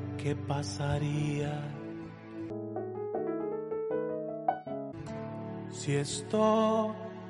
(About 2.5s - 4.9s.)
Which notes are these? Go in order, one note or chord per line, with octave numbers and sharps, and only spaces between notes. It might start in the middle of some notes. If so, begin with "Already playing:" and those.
Already playing: A2 G#3 E4
F#4
G#4
D#3 A3 F#4
E4
G#4
A4
A4
D#3 A3 B4
D#5
E5
F#5
C#3 G#3 E5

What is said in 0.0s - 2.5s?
¿qué pasaría